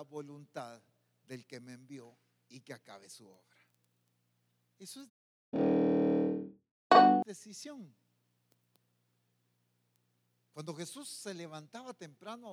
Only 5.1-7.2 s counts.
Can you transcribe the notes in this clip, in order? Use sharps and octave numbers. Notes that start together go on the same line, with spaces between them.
D#1
G1 F#4